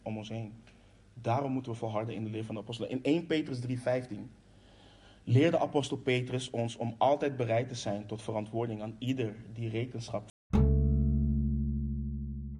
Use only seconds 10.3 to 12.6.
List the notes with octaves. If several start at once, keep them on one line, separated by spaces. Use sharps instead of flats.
C#2 A3